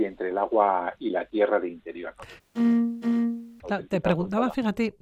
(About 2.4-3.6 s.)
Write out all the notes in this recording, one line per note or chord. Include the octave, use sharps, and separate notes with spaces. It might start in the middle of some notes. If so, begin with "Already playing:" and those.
A#3
A#3